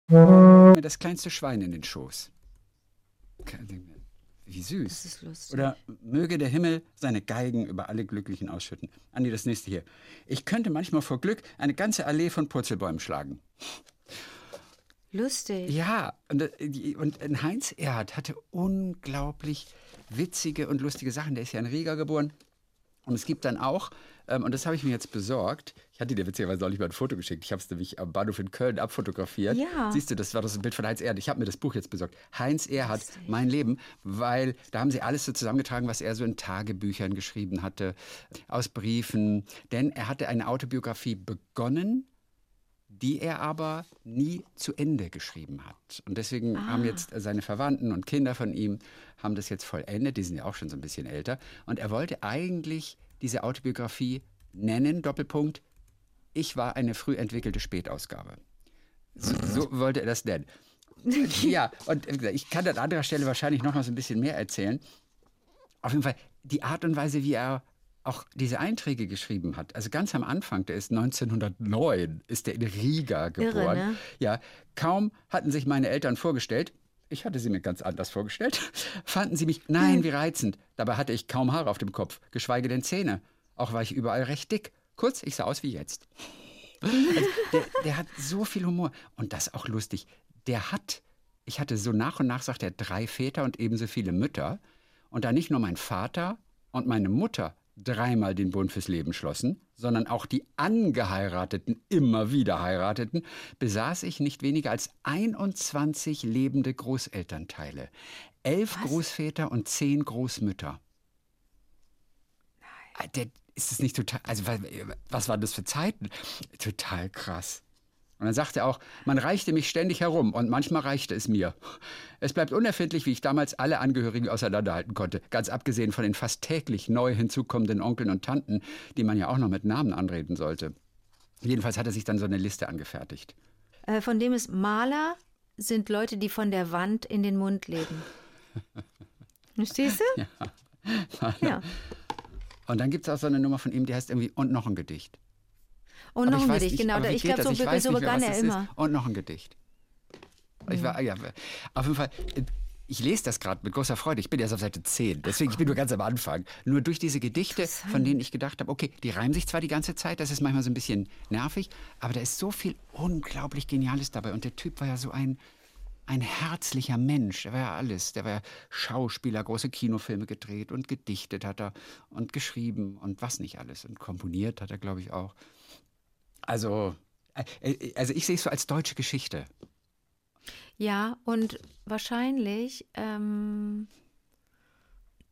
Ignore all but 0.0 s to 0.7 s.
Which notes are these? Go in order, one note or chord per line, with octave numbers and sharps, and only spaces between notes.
E3
F#3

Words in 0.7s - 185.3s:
mir das kleinste Schwein in den Schoß. Wie süß. Das ist lustig. Oder möge der Himmel seine Geigen über alle Glücklichen ausschütten. Andi, das nächste hier. Ich könnte manchmal vor Glück eine ganze Allee von Purzelbäumen schlagen. Lustig. Ja, und, äh, und ein Heinz Erhardt hatte unglaublich witzige und lustige Sachen. Der ist ja in Riga geboren. Und es gibt dann auch, ähm, und das habe ich mir jetzt besorgt, ich hatte dir witzigerweise neulich mal ein Foto geschickt, ich habe es nämlich am Bahnhof in Köln abfotografiert. Ja. Siehst du, das war das Bild von Heinz Erhardt. Ich habe mir das Buch jetzt besorgt. Heinz Erhardt, mein Leben, weil da haben sie alles so zusammengetragen, was er so in Tagebüchern geschrieben hatte, aus Briefen. Denn er hatte eine Autobiografie begonnen, die er aber nie zu Ende geschrieben hat. Und deswegen haben jetzt seine Verwandten und Kinder von ihm haben das jetzt vollendet. Die sind ja auch schon so ein bisschen älter. Und er wollte eigentlich diese Autobiografie nennen, Doppelpunkt, ich war eine früh entwickelte Spätausgabe. So, so wollte er das nennen. ja, und ich kann an anderer Stelle wahrscheinlich noch mal so ein bisschen mehr erzählen. Auf jeden Fall die Art und Weise, wie er auch diese Einträge geschrieben hat. Also ganz am Anfang, der ist 1909, ist der in Riga geboren. ne? Ja, kaum hatten sich meine Eltern vorgestellt, ich hatte sie mir ganz anders vorgestellt, fanden sie mich, nein, wie reizend. Dabei hatte ich kaum Haare auf dem Kopf, geschweige denn Zähne. Auch war ich überall recht dick. Kurz, ich sah aus wie jetzt. Also, der, der hat so viel Humor und das auch lustig. Der hat, ich hatte so nach und nach, sagt er, drei Väter und ebenso viele Mütter. Und da nicht nur mein Vater und meine Mutter dreimal den Bund fürs Leben schlossen, sondern auch die Angeheirateten immer wieder heirateten, besaß ich nicht weniger als 21 lebende Großelternteile, elf Großväter und zehn Großmütter. Ah, Der, ist es nicht total, also was, was waren das für Zeiten? Total krass. Und dann sagte er auch, man reichte mich ständig herum und manchmal reichte es mir. Es bleibt unerfindlich, wie ich damals alle Angehörigen auseinanderhalten konnte, ganz abgesehen von den fast täglich neu hinzukommenden Onkeln und Tanten, die man ja auch noch mit Namen anreden sollte. Jedenfalls hat er sich dann so eine Liste angefertigt. Äh, von dem ist Maler sind Leute, die von der Wand in den Mund leben. Verstehst du? Ja. ja. Und dann gibt es auch so eine Nummer von ihm, die heißt irgendwie Und noch ein Gedicht. Und noch ein Gedicht, nicht, genau. Ich glaube, so, Ich so mehr, begann was er immer. Ist. Und noch ein Gedicht. Ich war, ja, auf jeden Fall, äh, ich lese das gerade mit großer Freude. Ich bin erst auf Seite 10, deswegen ich bin nur ganz am Anfang. Nur durch diese Gedichte, von denen ich gedacht habe, okay, die reimen sich zwar die ganze Zeit, das ist manchmal so ein bisschen nervig, aber da ist so viel unglaublich Geniales dabei. Und der Typ war ja so ein, ein herzlicher Mensch. Der war ja alles. Der war ja Schauspieler, große Kinofilme gedreht und gedichtet hat er und geschrieben und was nicht alles. Und komponiert hat er, glaube ich, auch. Also, äh, also ich sehe es so als deutsche Geschichte. Ja, und wahrscheinlich, ähm,